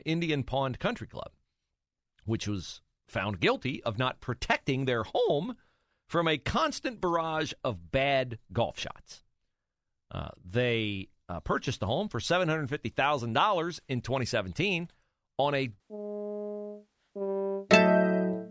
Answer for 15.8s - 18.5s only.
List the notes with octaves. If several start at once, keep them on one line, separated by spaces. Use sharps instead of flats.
G#3
G3
A2 F#3 A3 D#5 E5 A5 G6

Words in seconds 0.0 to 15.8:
Indian Pond Country Club, which was found guilty of not protecting their home from a constant barrage of bad golf shots. Uh, they uh, purchased the home for $750,000 in 2017 on a